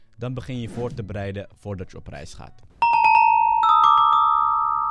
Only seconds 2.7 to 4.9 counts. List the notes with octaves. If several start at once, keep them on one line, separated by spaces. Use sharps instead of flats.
A#5
A5
A5
A#5
E6
D#6
D6
D6
D#6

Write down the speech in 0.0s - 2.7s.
Dan begin je voor te bereiden voordat je op reis gaat.